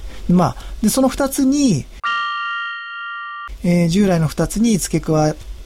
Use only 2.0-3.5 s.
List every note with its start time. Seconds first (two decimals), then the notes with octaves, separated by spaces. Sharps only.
2.04 D6 F6 A#6 F7 G7